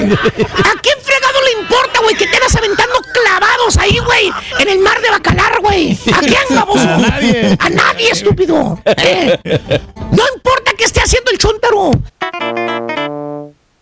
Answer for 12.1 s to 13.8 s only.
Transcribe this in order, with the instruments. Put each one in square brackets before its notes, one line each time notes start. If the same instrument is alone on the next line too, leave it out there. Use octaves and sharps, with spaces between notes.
[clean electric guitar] E4 F#4
F4
[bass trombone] A#2 [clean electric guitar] D4 E4
[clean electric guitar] F4
D4 E4
D#4
[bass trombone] D3 [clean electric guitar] D4 E4